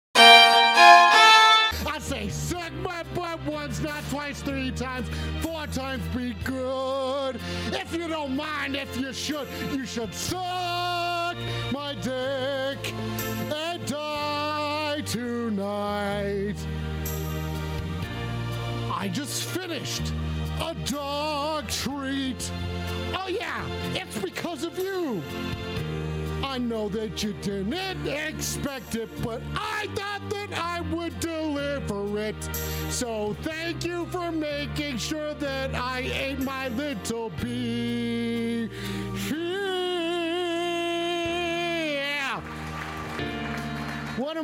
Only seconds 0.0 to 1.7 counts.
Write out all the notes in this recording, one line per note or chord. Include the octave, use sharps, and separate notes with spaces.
A#3 G5
F4 G#5
A4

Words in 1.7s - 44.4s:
I say suck my butt once, not twice, three times, four times, be good. If you don't mind, if you should, you should suck my dick and die tonight. I just finished a dog treat. Oh, yeah, it's because of you. I know that you didn't expect it, but I thought that I would deliver it. So thank you for making sure that I ate my little. Yeah. What a